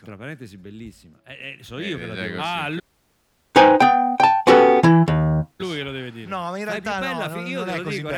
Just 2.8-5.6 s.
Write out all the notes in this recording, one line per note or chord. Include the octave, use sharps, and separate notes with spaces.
D#4 B4 C5 G5 G#5
B3 G5
G5 A5
B3 C#4 F#4 G4 A4 B4
E3 E4
D#2